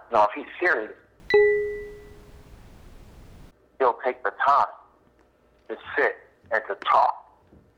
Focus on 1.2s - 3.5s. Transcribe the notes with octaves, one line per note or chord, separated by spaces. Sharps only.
G#4 B6